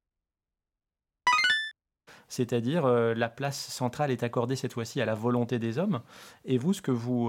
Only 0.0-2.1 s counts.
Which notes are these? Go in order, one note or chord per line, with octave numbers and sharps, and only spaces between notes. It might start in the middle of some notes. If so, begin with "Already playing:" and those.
B5
D#6
C7
F#6
A6